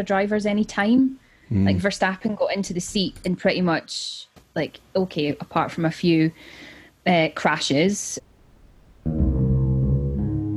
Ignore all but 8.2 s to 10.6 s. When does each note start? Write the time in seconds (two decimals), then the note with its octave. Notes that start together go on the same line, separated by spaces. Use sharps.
9.06 D#2
9.19 C2
9.43 C2
9.83 C#2
10.19 G#2